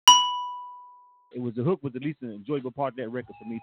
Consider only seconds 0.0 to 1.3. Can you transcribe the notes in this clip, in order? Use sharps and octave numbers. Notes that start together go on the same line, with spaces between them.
B5